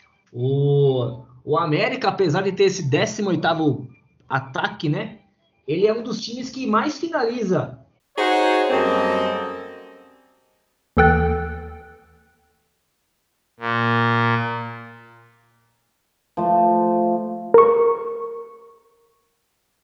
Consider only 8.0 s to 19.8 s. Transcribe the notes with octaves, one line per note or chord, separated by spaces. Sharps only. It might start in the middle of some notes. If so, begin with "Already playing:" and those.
D#4 F#4 G#4 C5 C#5
F#2 G3 A#3 C4 A4 D#5
D#2 E3 A4 G5 F#6 A6
A#2
F3 A3
A#4 C#6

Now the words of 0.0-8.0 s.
O, o América, apesar de ter esse 18º ataque, né? Ele é um dos times que mais finaliza